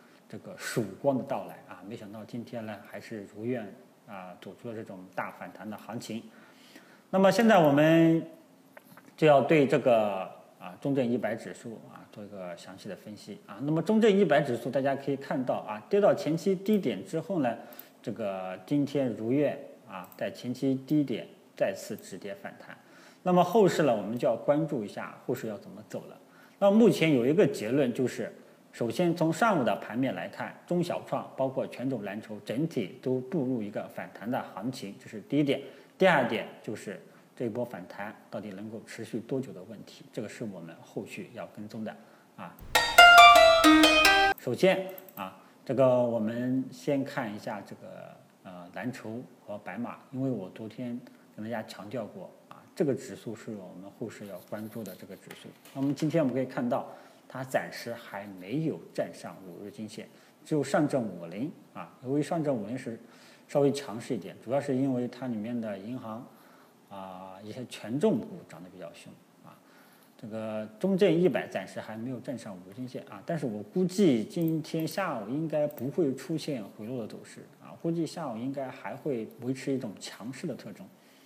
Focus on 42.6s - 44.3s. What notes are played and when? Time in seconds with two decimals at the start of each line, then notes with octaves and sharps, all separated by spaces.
42.75 A#5
42.98 F5
43.18 D6
43.35 E5
43.64 D#4
43.83 D#5
44.05 G4